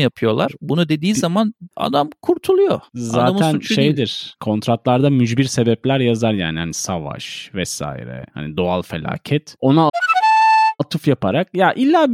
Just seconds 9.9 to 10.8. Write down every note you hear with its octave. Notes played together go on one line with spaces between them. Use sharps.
F5
F#6
E6
F#5
A5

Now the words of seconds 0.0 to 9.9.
yapıyorlar. Bunu dediği zaman adam kurtuluyor. Zaten şeydir. Değil. Kontratlarda mücbir sebepler yazar yani hani savaş vesaire. Hani doğal felaket. Ona